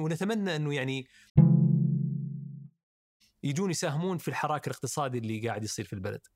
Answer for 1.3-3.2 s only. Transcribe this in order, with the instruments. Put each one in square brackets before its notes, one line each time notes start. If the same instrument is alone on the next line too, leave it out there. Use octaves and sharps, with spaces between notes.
[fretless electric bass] C#3 E3 F3 G#3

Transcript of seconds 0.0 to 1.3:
ونتمنى إنه يعني